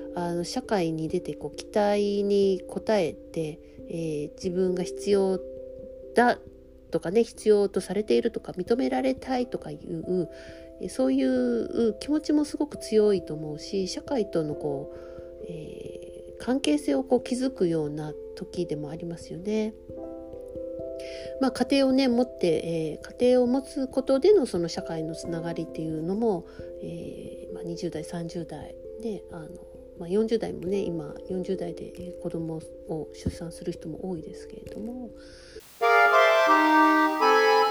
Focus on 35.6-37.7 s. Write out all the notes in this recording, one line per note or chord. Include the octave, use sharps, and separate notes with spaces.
G#4 A#4 D5 F5
C5 E5 A5 C6 D6
D#4 G4
C4 A4 G#5 B5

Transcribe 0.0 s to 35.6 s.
あの社会に出てこう期待に応えて、えー、自分が必要だとかね必要とされているとか認められたいとかいうそういう気持ちもすごく強いと思うし社会とのこうえー、関係性をこう築くような時でもありますよね。まあ、家庭をね持って、えー、家庭を持つことでのその社会のつながりっていうのも、えーまあ、20代30代であの、まあ、40代もね今40代で子供を出産する人も多いですけれども、